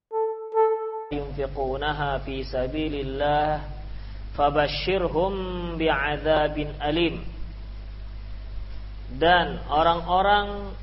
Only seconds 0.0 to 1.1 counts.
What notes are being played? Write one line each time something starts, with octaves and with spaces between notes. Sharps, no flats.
A4
A4